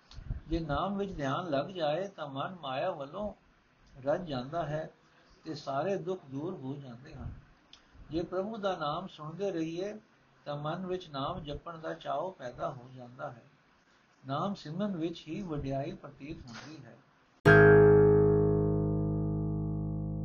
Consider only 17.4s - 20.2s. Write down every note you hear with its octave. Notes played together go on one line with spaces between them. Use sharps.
G#1 G#4 F6 G6 G#6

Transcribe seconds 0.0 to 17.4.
ਜੇ ਨਾਮ ਵਿੱਚ ਧਿਆਨ ਲੱਗ ਜਾਏ, ਤਾਂ ਮਨ ਮਾਇਆ ਵੱਲੋਂ ਰੱਜ ਜਾਂਦਾ ਹੈ ਤੇ ਸਾਰੇ ਦੁੱਖ ਦੂਰ ਹੋ ਜਾਂਦੇ ਹਨ। ਜੇ ਪ੍ਰਭੂ ਦਾ ਨਾਮ ਸੁਣਦੇ ਰਹੀਏ, ਤਾਂ ਮਨ ਵਿੱਚ ਨਾਮ ਜਪਣ ਦਾ ਚਾਅ ਪੈਦਾ ਹੋ ਜਾਂਦਾ ਹੈ। ਨਾਮ ਸਿਮਰਨ ਵਿੱਚ ਹੀ ਵਡਿਆਈ ਪ੍ਰਤੀਤ ਹੁੰਦੀ ਹੈ।